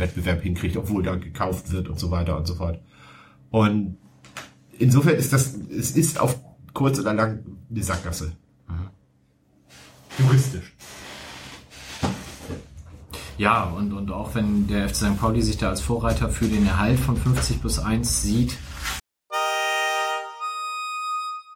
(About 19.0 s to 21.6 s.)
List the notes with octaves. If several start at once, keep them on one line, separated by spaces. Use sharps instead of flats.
G4 A#4 D#5
D#6